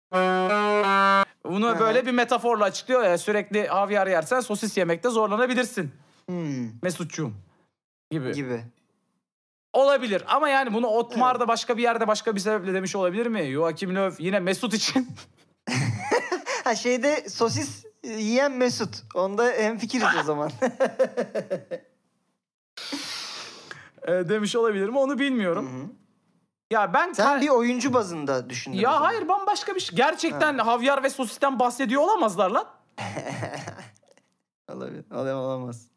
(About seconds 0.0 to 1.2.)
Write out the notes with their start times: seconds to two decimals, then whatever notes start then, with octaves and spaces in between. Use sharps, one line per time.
0.13 F#3
0.48 G#3
0.83 G3